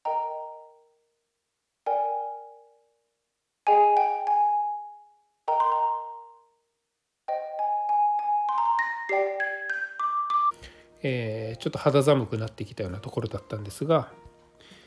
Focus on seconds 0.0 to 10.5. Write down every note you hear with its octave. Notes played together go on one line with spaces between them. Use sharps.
A#4 D#5 G5 A#5
A#4 D5 G5 G#5
G#4 D#5 G5 G#5
G5
G#5
A#4 D#5 G5 A#5
C6
A#5
C5 D#5 G5
G#5
G#5
G#5
C6
A#5
C6
A#6
G4 D5 G5 C7
G#6
G6
D6
D6